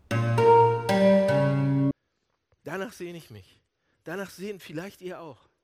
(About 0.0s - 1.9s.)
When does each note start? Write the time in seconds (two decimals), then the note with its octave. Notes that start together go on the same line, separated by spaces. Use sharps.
0.11 A#2
0.38 A#4
0.89 G3
1.28 C#3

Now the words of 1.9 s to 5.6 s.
Danach sehne ich mich. Danach sehen vielleicht ihr auch.